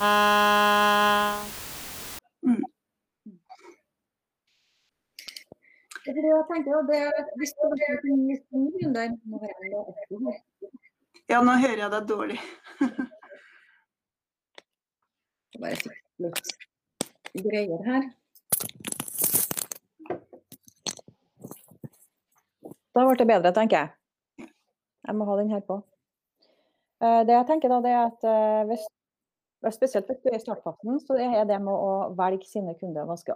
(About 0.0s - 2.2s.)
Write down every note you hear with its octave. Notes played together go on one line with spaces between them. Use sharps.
G#3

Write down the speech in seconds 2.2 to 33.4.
Mm. Jeg tenker det, hvis det Ja, nå hører jeg deg dårlig. Bare litt greier her. Da ble det bedre, tenker jeg. Jeg må ha den her på. Eh, det jeg tenker da, det er at eh, hvis, spesielt hvis du er i startfasen, så er det med å velge sine kunder ganske